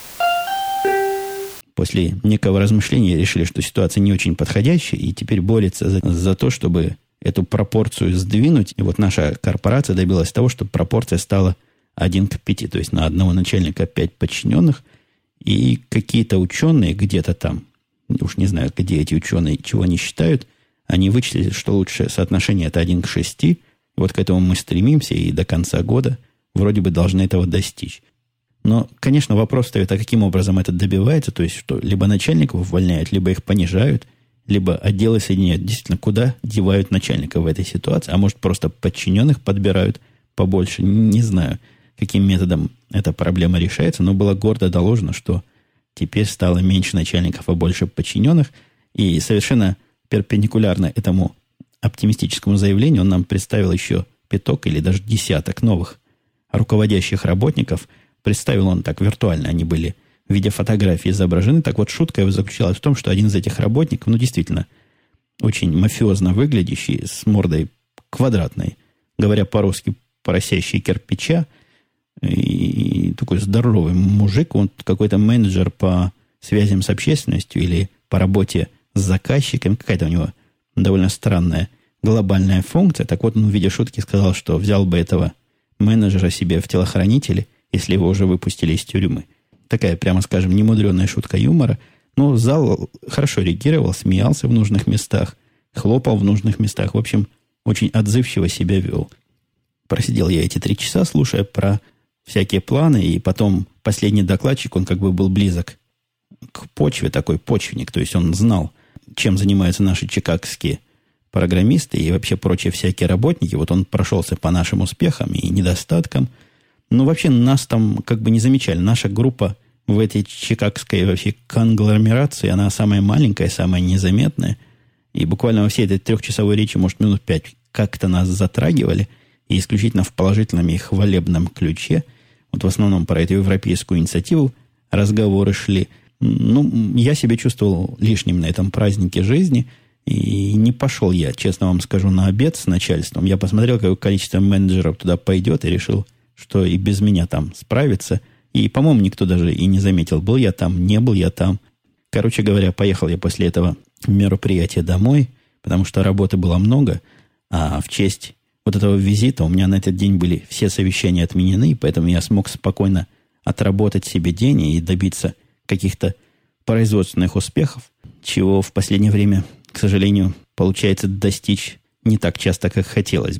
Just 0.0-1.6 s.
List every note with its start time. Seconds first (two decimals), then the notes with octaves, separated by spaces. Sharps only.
0.20 F5
0.47 G5
0.85 G4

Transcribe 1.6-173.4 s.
после некого размышления решили, что ситуация не очень подходящая, и теперь борются за, за то, чтобы эту пропорцию сдвинуть. И вот наша корпорация добилась того, чтобы пропорция стала 1 к 5, то есть на одного начальника 5 подчиненных, и какие-то ученые где-то там, уж не знаю, где эти ученые, чего они считают, они вычислили, что лучшее соотношение это 1 к 6, вот к этому мы стремимся, и до конца года вроде бы должны этого достичь. Но, конечно, вопрос стоит, а каким образом это добивается, то есть, что либо начальников увольняют, либо их понижают, либо отделы соединяют. Действительно, куда девают начальников в этой ситуации? А может, просто подчиненных подбирают побольше? Не знаю, каким методом эта проблема решается, но было гордо доложено, что теперь стало меньше начальников, а больше подчиненных. И совершенно перпендикулярно этому оптимистическому заявлению он нам представил еще пяток или даже десяток новых руководящих работников– Представил он так виртуально, они были в виде фотографии изображены. Так вот, шутка его заключалась в том, что один из этих работников, ну, действительно, очень мафиозно выглядящий, с мордой квадратной, говоря по-русски, поросящий кирпича, и такой здоровый мужик, он какой-то менеджер по связям с общественностью или по работе с заказчиками, какая-то у него довольно странная глобальная функция. Так вот, он в виде шутки сказал, что взял бы этого менеджера себе в телохранители если его уже выпустили из тюрьмы. Такая, прямо скажем, немудренная шутка юмора. Но зал хорошо реагировал, смеялся в нужных местах, хлопал в нужных местах. В общем, очень отзывчиво себя вел. Просидел я эти три часа, слушая про всякие планы, и потом последний докладчик, он как бы был близок к почве, такой почвенник, то есть он знал, чем занимаются наши чикагские программисты и вообще прочие всякие работники. Вот он прошелся по нашим успехам и недостаткам– ну, вообще нас там как бы не замечали. Наша группа в этой чикагской вообще конгломерации, она самая маленькая, самая незаметная. И буквально во всей этой трехчасовой речи, может, минут пять как-то нас затрагивали, и исключительно в положительном и хвалебном ключе. Вот в основном про эту европейскую инициативу разговоры шли. Ну, я себя чувствовал лишним на этом празднике жизни, и не пошел я, честно вам скажу, на обед с начальством. Я посмотрел, какое количество менеджеров туда пойдет, и решил, что и без меня там справится. И, по-моему, никто даже и не заметил, был я там, не был я там. Короче говоря, поехал я после этого мероприятия домой, потому что работы было много, а в честь вот этого визита у меня на этот день были все совещания отменены, поэтому я смог спокойно отработать себе день и добиться каких-то производственных успехов, чего в последнее время, к сожалению, получается достичь не так часто, как хотелось